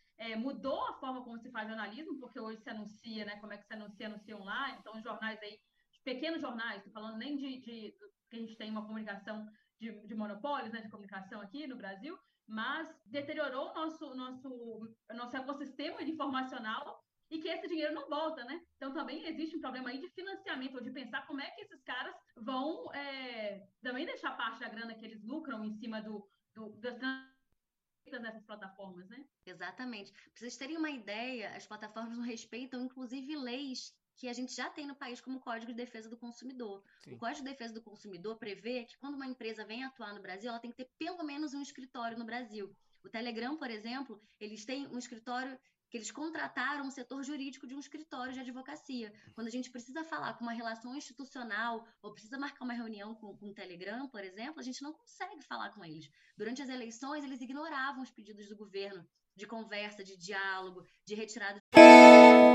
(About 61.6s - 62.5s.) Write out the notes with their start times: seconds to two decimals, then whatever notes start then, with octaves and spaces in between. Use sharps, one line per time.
61.77 B3 E4 A4 D#5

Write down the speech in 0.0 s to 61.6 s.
É, mudou a forma como se faz jornalismo, porque hoje se anuncia, né? Como é que se anuncia, anuncia online. Então, os jornais aí, pequenos jornais, estou falando nem de, de, que a gente tem uma comunicação de, de monopólios, né, de comunicação aqui no Brasil, mas deteriorou o nosso, nosso, nosso ecossistema informacional e que esse dinheiro não volta, né? Então também existe um problema aí de financiamento, ou de pensar como é que esses caras vão é, também deixar parte da grana que eles lucram em cima do, do das nessas plataformas, né? Exatamente. Para vocês terem uma ideia, as plataformas não respeitam, inclusive, leis que a gente já tem no país como Código de Defesa do Consumidor. Sim. O Código de Defesa do Consumidor prevê que quando uma empresa vem atuar no Brasil, ela tem que ter pelo menos um escritório no Brasil. O Telegram, por exemplo, eles têm um escritório que eles contrataram o setor jurídico de um escritório de advocacia. Quando a gente precisa falar com uma relação institucional ou precisa marcar uma reunião com, com o Telegram, por exemplo, a gente não consegue falar com eles. Durante as eleições, eles ignoravam os pedidos do governo de conversa, de diálogo, de retirada